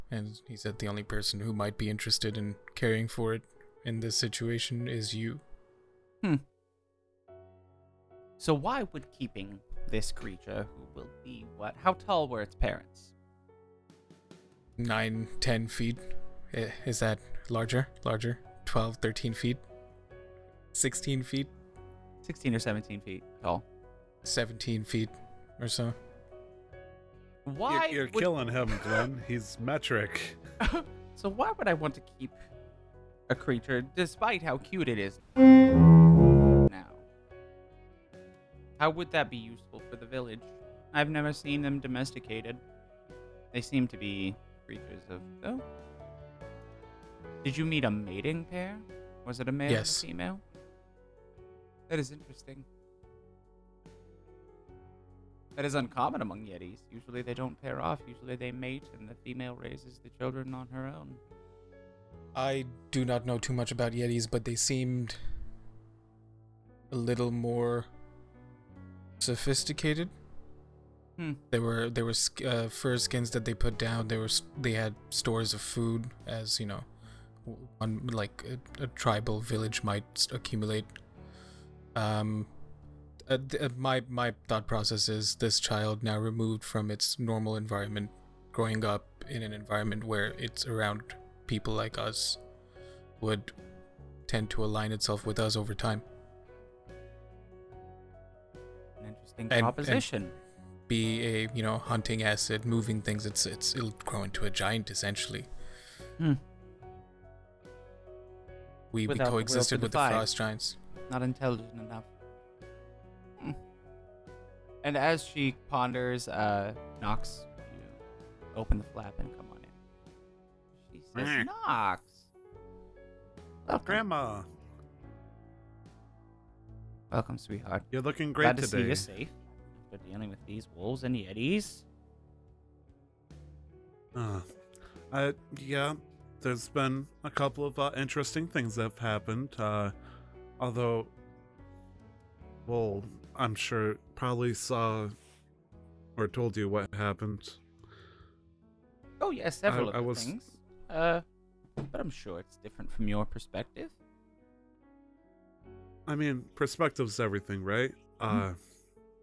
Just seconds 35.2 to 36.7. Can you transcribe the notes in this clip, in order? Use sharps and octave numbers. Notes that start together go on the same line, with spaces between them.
C4
E2
C#2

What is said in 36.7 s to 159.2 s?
now? How would that be useful for the village? I've never seen them domesticated. They seem to be creatures of oh. Did you meet a mating pair? Was it a male Yes. and a female? That is interesting. That is uncommon among Yetis. Usually they don't pair off. Usually they mate and the female raises the children on her own. I do not know too much about Yetis, but they seemed a little more sophisticated. Hmm. They were they were uh, fur skins that they put down. They were they had stores of food, as you know, one like a, a tribal village might accumulate. Um, uh, th- uh, my my thought process is this child now removed from its normal environment, growing up in an environment where it's around people like us, would tend to align itself with us over time. An interesting And- and- proposition. Be a you know hunting acid, moving things. It's it's it'll grow into a giant essentially. Hmm. We, we Without the will coexisted to with the frost giants. Not intelligent enough. Hmm. And as she ponders, uh, Nox, you open the flap and come on in. She says, Meh. Nox! Welcome. Grandma, Welcome, sweetheart. you're looking great Glad to see today. you safe after dealing with these wolves and yetis. Uh, uh, yeah. There's been a couple of uh, interesting things that have happened. Uh, although, well, I'm sure probably saw or told you what happened. Oh yeah, several I- of I was- things. Uh, but I'm sure it's different from your perspective. I mean, perspective's everything, right? Uh,